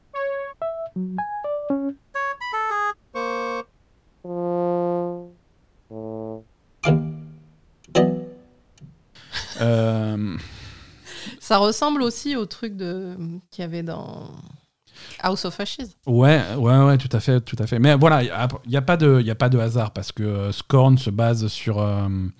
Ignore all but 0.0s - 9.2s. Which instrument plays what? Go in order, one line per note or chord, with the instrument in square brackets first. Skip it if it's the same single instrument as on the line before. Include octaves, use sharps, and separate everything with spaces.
[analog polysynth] C#5
[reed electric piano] E5
F#3
G#5
D5
C#4
[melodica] C#5
B5
A4
G#4
[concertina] A#3 C5 C#6
[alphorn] F3
A2
[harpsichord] D#2 D#3 F5 D6
E3 F#3 B3 D5 D#5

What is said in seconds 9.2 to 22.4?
Euh, Ça ressemble aussi au truc de qu'il y avait dans House of Ashes. ouais, ouais, ouais, tout à fait, tout à fait. Mais voilà, il n'y a, pas de- y a pas de hasard parce que Scorn se base sur,